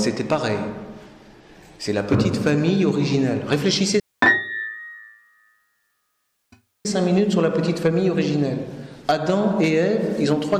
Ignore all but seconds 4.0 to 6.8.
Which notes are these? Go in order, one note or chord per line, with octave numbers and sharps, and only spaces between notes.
A6 A#6